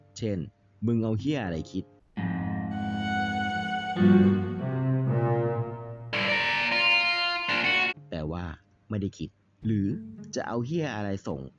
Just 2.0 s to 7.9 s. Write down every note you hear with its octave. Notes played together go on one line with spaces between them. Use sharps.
F2 G#2
F#5
G2 A#2 F3 F#4
C3
A#2
G2 D3
D5 A#5
F4
A#2 D4
F#4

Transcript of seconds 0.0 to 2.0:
เช่นมึงเอาเฮี้ยอะไรคิด